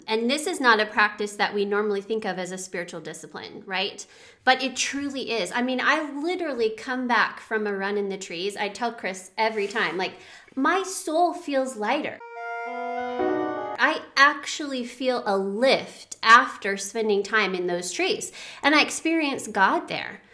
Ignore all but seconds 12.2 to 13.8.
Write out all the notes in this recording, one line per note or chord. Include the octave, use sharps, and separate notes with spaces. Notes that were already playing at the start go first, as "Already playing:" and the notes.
Already playing: A#4
F5
B3
F#5
D#4 F#4
D4
G#4